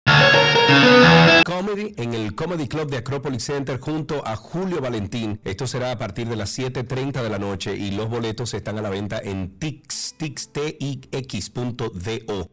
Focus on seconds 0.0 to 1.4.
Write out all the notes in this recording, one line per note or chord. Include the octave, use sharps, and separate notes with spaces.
D2
C#5
A#4
A#4
C#3
B3
E2
E4